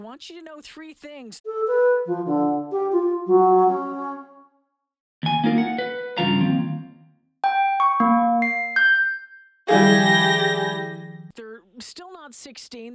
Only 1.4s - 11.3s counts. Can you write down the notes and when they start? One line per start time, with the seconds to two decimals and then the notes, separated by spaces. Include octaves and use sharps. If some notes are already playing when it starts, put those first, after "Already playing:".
1.45 A4
1.67 B4
2.05 F3
2.26 D3
2.71 G4
2.92 F4
3.26 F#3
3.68 C#4
5.23 D#2 G#5
5.44 A#3 D#4 F4 A#4
5.58 F#5
5.78 B4
6.18 G2 C#3 F3 F4 F5 A#5
6.40 D#2 C4
7.44 G5
7.80 C#6
8.00 A#3
8.42 C7
8.76 G6
9.68 D#3 F3 G3 E4 G4 G#4 F5 A#6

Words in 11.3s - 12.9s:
They're still not 16.